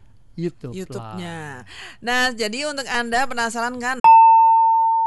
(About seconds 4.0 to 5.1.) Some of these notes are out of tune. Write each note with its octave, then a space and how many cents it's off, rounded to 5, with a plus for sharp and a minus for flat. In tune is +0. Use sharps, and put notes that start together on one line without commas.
A5 +45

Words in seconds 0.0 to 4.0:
YouTube YouTube-nya. Nah, jadi untuk Anda penasaran kan?